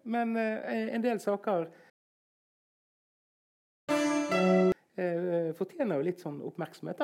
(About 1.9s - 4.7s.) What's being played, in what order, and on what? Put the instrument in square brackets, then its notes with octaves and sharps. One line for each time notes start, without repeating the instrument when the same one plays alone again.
[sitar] D4 E4
[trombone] F#3 [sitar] E5